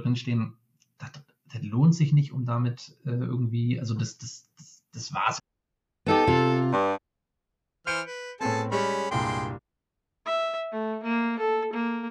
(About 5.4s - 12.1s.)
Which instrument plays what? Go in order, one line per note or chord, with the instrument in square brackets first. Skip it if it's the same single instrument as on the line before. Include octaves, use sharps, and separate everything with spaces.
[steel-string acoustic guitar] B3 D#4 G4 [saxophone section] A4
[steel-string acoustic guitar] C3 F4
[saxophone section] G2
[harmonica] E3 C5 F6 [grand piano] G6 C#7 D7
[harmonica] B4
[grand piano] A2 B3 C4 [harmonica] G#4 A4 A5
[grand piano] G3 G#3 [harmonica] C#4 C#5 B5
[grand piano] C2 G2 A#2 [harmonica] G#3 G5 C6
[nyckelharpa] E5
A3
A#3
A4
A#3